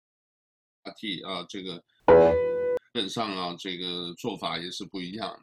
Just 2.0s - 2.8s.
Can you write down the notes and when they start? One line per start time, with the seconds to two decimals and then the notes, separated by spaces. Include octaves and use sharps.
2.08 E2 B4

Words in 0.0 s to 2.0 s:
啊，这个基